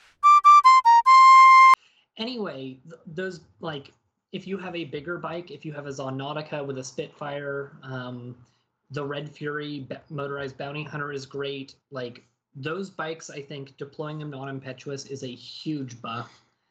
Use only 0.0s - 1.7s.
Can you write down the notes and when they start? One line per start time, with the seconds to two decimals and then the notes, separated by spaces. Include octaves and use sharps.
0.24 D6
0.45 D6
0.64 C6
0.85 A#5
1.06 C6